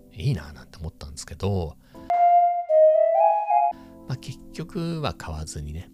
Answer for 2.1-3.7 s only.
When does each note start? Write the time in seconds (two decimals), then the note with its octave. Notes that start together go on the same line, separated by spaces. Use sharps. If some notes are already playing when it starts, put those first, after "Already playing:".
Already playing: F5
2.69 D#5
2.95 E5
3.15 G5
3.20 G#5
3.51 F5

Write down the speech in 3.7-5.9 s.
まあ、結局は買わずにね、